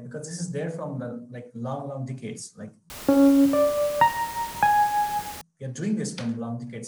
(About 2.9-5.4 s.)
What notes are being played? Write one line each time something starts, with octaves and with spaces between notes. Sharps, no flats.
C#4
D5
A#5
G#5